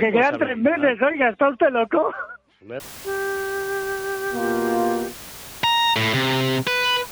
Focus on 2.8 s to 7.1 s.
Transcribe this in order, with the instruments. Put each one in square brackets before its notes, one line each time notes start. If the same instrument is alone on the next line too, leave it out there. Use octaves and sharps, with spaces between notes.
[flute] G4
[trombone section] B2 A#3 F4
[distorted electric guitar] A#5
A2
C3
B4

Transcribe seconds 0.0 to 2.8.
que quedan tres meses, oiga, ¿está usted loco? Una